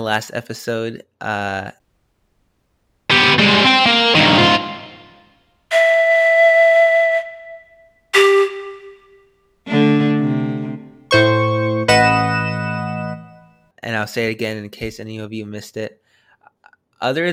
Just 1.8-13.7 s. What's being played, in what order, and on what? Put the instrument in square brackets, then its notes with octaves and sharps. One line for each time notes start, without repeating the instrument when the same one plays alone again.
[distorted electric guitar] B3 G4
G3 G#3
C4 G5
A#3
G2 D#3
G#2 F4
[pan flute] E5
G4
[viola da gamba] D3 A3 D4
C3
[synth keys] A2 C5 C#6
A1 B4 D#5 F#5 E7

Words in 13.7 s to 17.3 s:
and I'll say it again in case any of you missed it. Other